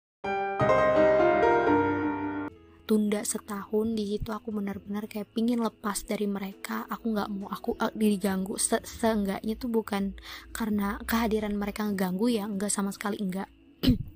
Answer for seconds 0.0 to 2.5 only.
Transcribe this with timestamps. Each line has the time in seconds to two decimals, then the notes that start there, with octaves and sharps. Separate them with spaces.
0.24 G3 G5
0.60 C2 D#5
0.69 C5
0.78 D#5
0.95 G3 D#4
1.20 F4
1.31 G3
1.42 A#4
1.66 G2 A#4
2.02 G2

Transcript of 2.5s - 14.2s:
tunda setahun di situ aku benar-benar kayak pingin lepas dari mereka. Aku nggak mau aku uh, diganggu. Se seenggaknya tuh bukan karena kehadiran mereka ngeganggu ya enggak sama sekali enggak